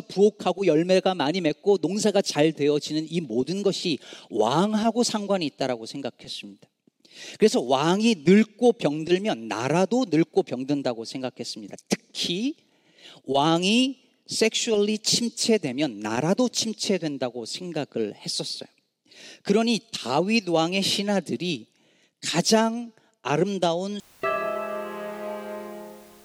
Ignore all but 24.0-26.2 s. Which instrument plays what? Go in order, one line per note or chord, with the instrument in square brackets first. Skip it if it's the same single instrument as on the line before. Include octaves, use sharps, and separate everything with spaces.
[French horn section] F3 G#3 [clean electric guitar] G4 D#5 [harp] E5 [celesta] D6 G#6 B6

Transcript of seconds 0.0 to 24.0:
부옥하고 열매가 많이 맺고 농사가 잘 되어지는 이 모든 것이 왕하고 상관이 있다라고 생각했습니다. 그래서 왕이 늙고 병들면 나라도 늙고 병든다고 생각했습니다. 특히 왕이 섹슈얼리 침체되면 나라도 침체된다고 생각을 했었어요. 그러니 다윗 왕의 신하들이 가장 아름다운